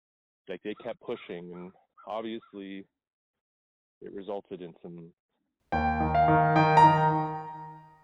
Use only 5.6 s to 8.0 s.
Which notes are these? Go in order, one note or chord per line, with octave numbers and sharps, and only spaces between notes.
D#2 G5
D#3
F5
D#3
D#3 G5
A#5
D#3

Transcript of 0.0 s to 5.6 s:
like they kept pushing and obviously it resulted in some